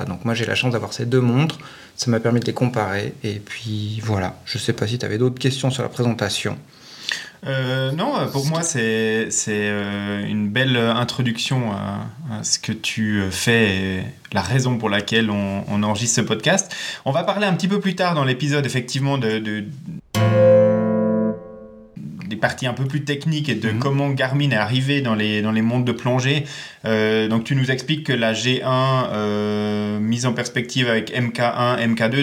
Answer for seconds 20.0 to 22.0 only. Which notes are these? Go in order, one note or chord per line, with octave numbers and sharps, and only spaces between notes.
A2 F3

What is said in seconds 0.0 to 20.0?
Donc moi j'ai la chance d'avoir ces deux montres. Ça m'a permis de les comparer. Et puis voilà, je sais pas si tu avais d'autres questions sur la présentation. Euh, non, pour moi, c'est euh, une belle introduction à, à, ce que tu fais et la raison pour laquelle on, on, enregistre ce podcast. On va parler un petit peu plus tard dans l'épisode, effectivement, de, de,